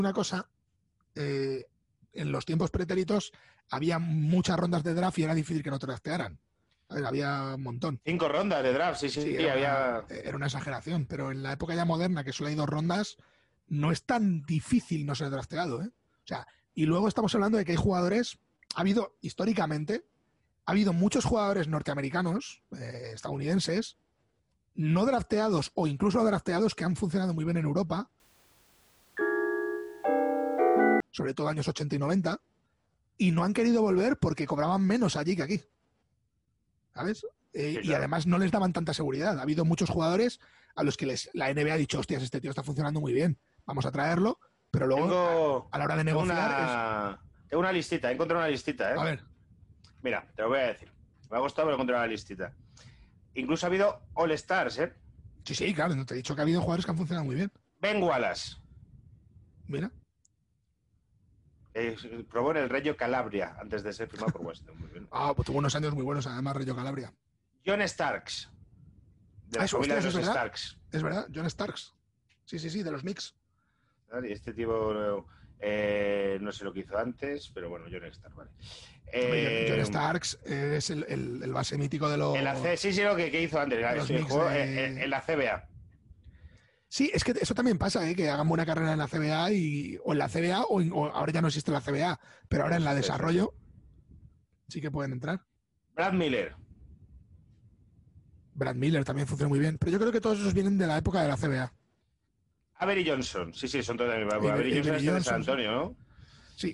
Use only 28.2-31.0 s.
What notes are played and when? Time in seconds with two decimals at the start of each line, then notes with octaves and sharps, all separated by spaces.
29.17 E4 F4 G#4 G#6 A6
30.04 C#4 D#4 A#4 B4 D5 G5
30.58 F4 G#4 A4 B4 E5 F#5
30.76 A3 C#4 G5 F#6 B6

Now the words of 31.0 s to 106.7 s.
sobre todo años 80 y 90, y no han querido volver porque cobraban menos allí que aquí. ¿Sabes? Eh, Sí, Y además no les daban tanta seguridad. Ha habido muchos jugadores a los que les, la NBA ha dicho, hostias, este tío está funcionando muy bien, vamos a traerlo, pero luego Tengo, a la hora de tengo negociar una, tengo una listita, he encontrado una listita, ¿eh? A ver, Mira, te lo voy a decir. Me ha costado, pero he encontrado una listita. Incluso ha habido All Stars, ¿eh? sí, sí, claro, no te he dicho que ha habido jugadores que han funcionado muy bien. Ben Wallace. Mira, eh, probó en el Reggio Calabria antes de ser firmado por Ham. Muy bien. ah, pues tuvo unos años muy buenos, además, Rayo Calabria. John Starks. De la Ah, eso, familia hostia, de los es. Starks. Es verdad, John Starks. Sí, sí, sí, de los Knicks. este tipo eh, no sé lo que hizo antes, pero bueno, John Starks, vale. Eh, John Starks es el, el- el base mítico de los. C, sí, sí, lo que, que hizo antes. De- en, la CBA. Sí, es que eso también pasa, ¿eh? que hagan buena carrera en la CBA y, o en la CBA o, en- o ahora ya no existe la CBA, pero ahora en la desarrollo sí que pueden entrar. Brad Miller. Brad Miller también funciona muy bien, pero yo creo que todos esos vienen de la época de la CBA. Avery Johnson. Sí, sí, son todos de mi Avery- Avery Johnson es de San Antonio, ¿no? Sí,